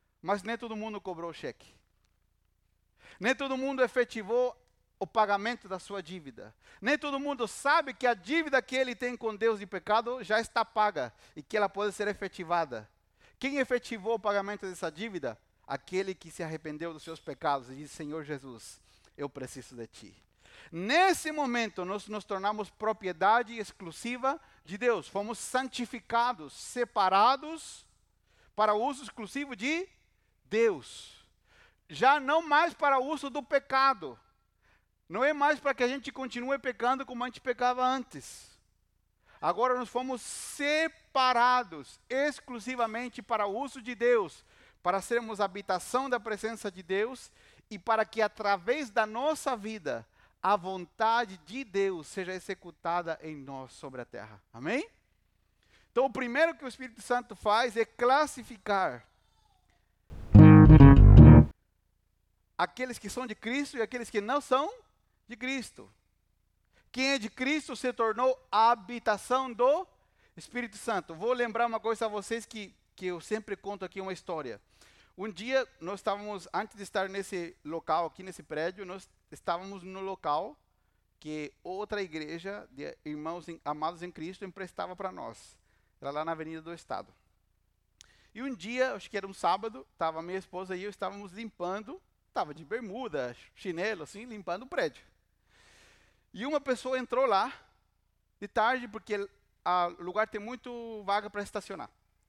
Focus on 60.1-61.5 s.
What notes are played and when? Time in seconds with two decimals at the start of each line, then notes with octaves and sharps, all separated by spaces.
60.35 G#2 D#3
60.65 A#1 D#3
60.80 G1 C#3
60.96 G1
61.17 D2 A#2 D#3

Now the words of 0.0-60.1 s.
mas nem todo mundo cobrou o cheque. Nem todo mundo efetivou o pagamento da sua dívida. Nem todo mundo sabe que a dívida que ele tem com Deus de pecado já está paga e que ela pode ser efetivada. Quem efetivou o pagamento dessa dívida? Aquele que se arrependeu dos seus pecados e disse: Senhor Jesus, eu preciso de ti. Nesse momento, nós nos tornamos propriedade exclusiva de Deus. Fomos santificados, separados para o uso exclusivo de Deus. Já não mais para o uso do pecado. Não é mais para que a gente continue pecando como a gente pecava antes. Agora nós fomos separados exclusivamente para o uso de Deus, para sermos habitação da presença de Deus e para que através da nossa vida a vontade de Deus seja executada em nós sobre a terra. Amém? Então, o primeiro que o Espírito Santo faz é classificar